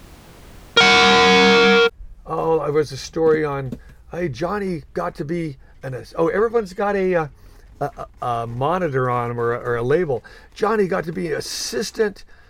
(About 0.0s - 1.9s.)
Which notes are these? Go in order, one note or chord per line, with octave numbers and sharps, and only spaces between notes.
A#4 F#5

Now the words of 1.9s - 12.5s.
oh, there was a story on, hey, Johnny got to be and oh, everyone's got a, uh, a, a, monitor on them or a, or a label. Johnny got to be assistant,